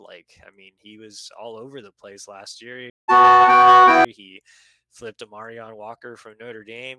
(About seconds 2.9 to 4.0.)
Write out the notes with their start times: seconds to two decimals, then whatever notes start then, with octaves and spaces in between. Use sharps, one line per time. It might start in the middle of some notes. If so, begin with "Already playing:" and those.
3.09 B3 F#4 A5
3.24 A5
3.40 F#5
3.48 B3 F#4 G5
3.67 F#5
3.87 B3 E4 G5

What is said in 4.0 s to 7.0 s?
He flipped Amorion Walker from Notre Dame.